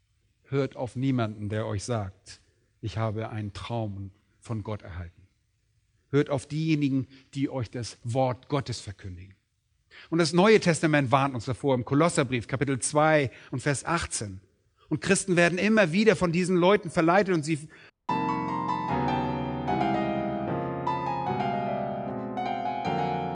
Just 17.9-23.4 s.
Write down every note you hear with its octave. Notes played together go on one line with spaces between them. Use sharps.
F2 C3 D#3 G3 A#3 A5 B5
B5 C#6
A#5 C6
A5 B5
D#2 C#3 F#3 B3 G#5 A#5
G5 A5
C#2 C3 E3 G3 F#5 G#5
F5 G5
D#5 F5
F2 C#3 F3 A#3
A5 B5
G#5 A#5
C#2 B2 G3 F#5 G#5
F5 G5
D#5
D5 E5
B2 G#3 C4
F#5
F5 G5
F#5 G#5
F2 D3 F#3 A#3 F5 G5
F#5 G#5